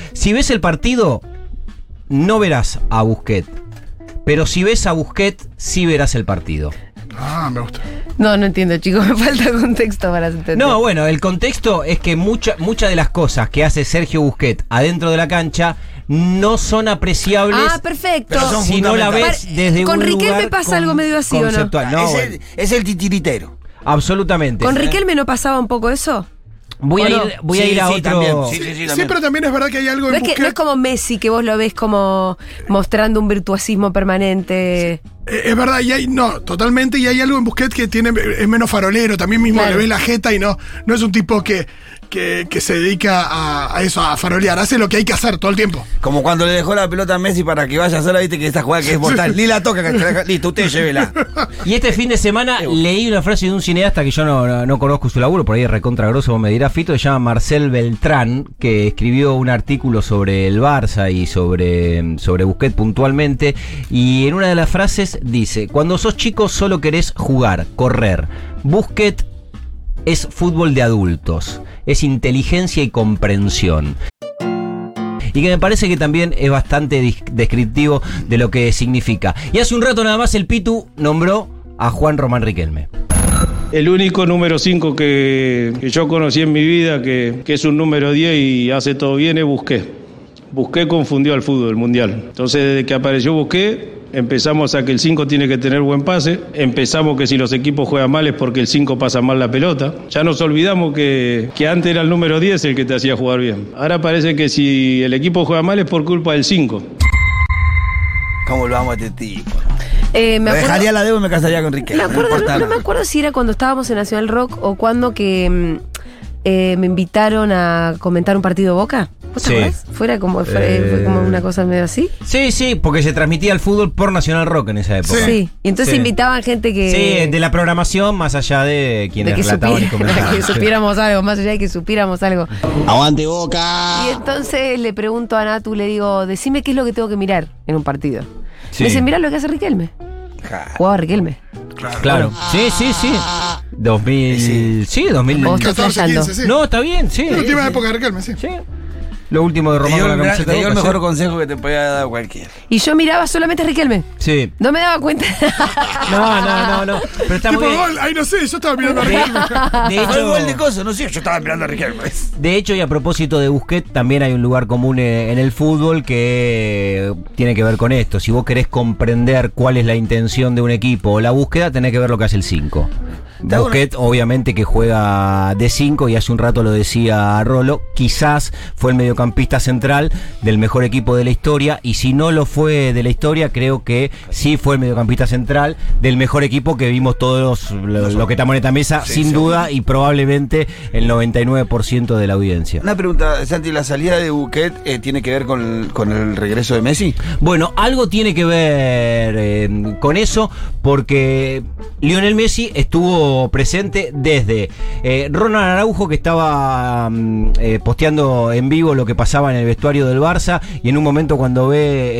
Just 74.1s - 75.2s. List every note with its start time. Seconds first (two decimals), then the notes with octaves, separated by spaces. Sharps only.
74.22 D5
74.40 A2 F3 F5
74.96 A2 F3